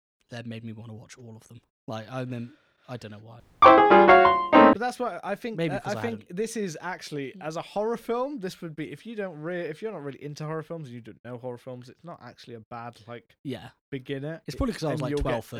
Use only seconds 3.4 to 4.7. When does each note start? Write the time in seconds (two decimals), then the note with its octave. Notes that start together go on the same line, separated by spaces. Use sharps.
3.62 E4 C5 G5 C#6 D6
3.78 G#4
3.90 G3 F4 G#4
4.08 F#4 C#5 F5
4.25 C6
4.53 A3 A#3 C4 C#4 D#4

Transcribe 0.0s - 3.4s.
that made me want to watch all of them. Like I mean I don't know why.